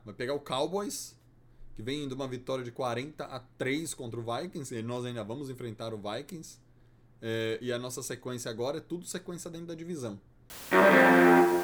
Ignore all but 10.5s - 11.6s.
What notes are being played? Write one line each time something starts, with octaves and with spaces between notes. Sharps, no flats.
F#2
G2
F2